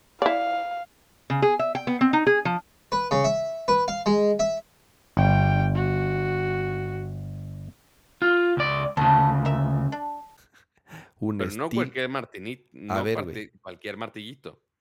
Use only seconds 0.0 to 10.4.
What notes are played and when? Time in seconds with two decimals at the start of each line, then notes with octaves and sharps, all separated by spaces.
0.22 E4 D5 F5
1.30 C#3
1.42 G#4
1.59 E5
1.75 G5
1.87 B3
2.01 C4
2.13 D#4
2.27 G#4
2.45 F3
2.92 B4
3.11 C#3
3.24 E5
3.68 B4
3.88 F5
4.06 G#3
4.39 E5
5.17 G1 G3 G5
5.75 F#4
8.22 F4
8.57 C#2 D5
8.97 D2 C#3 F#3 A3 A5
9.45 A#4 E5
9.92 D4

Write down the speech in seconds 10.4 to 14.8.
un Pero no cualquier martillito. No cualquier martillito.